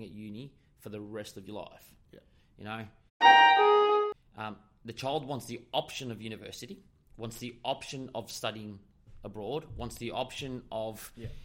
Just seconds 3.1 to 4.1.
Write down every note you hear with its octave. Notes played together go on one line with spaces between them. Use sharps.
G5 A#5
G#4